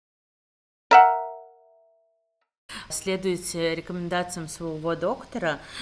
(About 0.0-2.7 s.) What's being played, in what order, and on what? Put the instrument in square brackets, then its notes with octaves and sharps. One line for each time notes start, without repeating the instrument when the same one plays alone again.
[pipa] A#4 E5 F#5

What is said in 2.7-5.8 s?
следуете рекомендациям своего доктора,